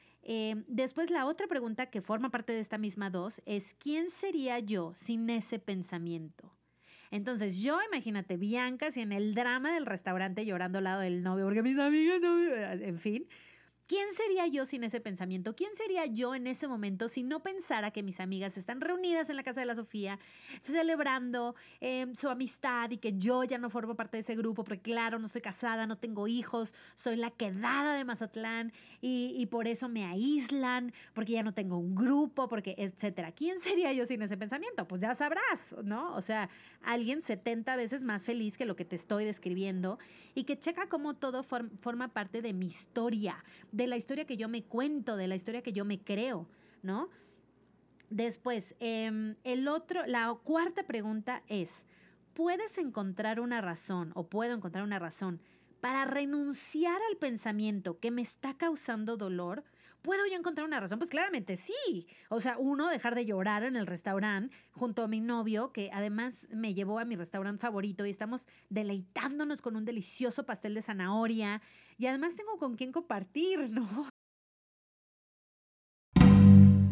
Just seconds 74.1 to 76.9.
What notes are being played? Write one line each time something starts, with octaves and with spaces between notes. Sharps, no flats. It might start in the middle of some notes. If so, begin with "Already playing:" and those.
G2 D3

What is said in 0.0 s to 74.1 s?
Eh, después la otra pregunta que forma parte de esta misma dos es, ¿quién sería yo sin ese pensamiento? Entonces yo, imagínate, Bianca, si en el drama del restaurante llorando al lado del novio, porque mis amigas no, en fin, ¿Quién sería yo sin ese pensamiento? ¿Quién sería yo en ese momento si no pensara que mis amigas están reunidas en la casa de la Sofía celebrando em, su amistad y que yo ya no formo parte de ese grupo porque claro, no estoy casada, no tengo hijos, soy la quedada de Mazatlán y, por eso me aíslan, porque ya no tengo un grupo, porque etcétera. ¿Quién sería yo sin ese pensamiento? Pues ya sabrás, ¿no? O sea, alguien 70 veces más feliz que lo que te estoy describiendo y que checa cómo todo forma parte de mi historia la historia que yo me cuento, de la historia que yo me creo, ¿no? Después, em, el otro, la cuarta pregunta es, ¿puedes encontrar una razón o puedo encontrar una razón para renunciar al pensamiento que me está causando dolor, ¿puedo yo encontrar una razón? Pues claramente sí. O sea, uno, dejar de llorar en el restaurante junto a mi novio, que además me llevó a mi restaurante favorito y estamos deleitándonos con un delicioso pastel de zanahoria. Y además tengo con quién compartir, ¿no?